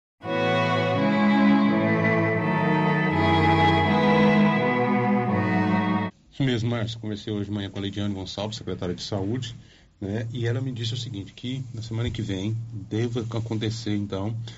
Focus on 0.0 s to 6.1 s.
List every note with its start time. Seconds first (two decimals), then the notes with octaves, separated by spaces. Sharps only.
0.24 A2 E3 B3 F#4 C#5
0.96 C#3 G#3 C#4 E4
1.68 A2 E3 A3
2.40 D#3 F#3 A3 D#4 A4
3.12 F#2 D#3 A3 E4 G#4
3.84 D#3 G#3 B3 E4 B4
4.56 B2 G#3 B3
5.28 G#2 F#3 A3 D#4 F#4